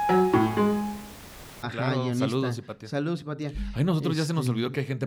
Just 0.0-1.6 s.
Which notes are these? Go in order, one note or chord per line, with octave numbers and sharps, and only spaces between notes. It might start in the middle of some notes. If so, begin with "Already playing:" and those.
Already playing: G#5
F#3
A2
G#3